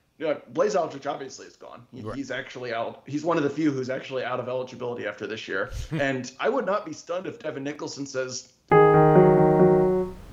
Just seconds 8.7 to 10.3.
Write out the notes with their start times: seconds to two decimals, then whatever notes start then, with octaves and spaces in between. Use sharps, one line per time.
8.71 D#3 G#4
8.94 D#3
9.15 F#3
9.37 D#3
9.60 F#3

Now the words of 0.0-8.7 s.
yeah, Blaze Alldredge obviously is gone. He, right. He's actually out. He's one of the few who's actually out of eligibility after this year. and I would not be stunned if Devin Nicholson says,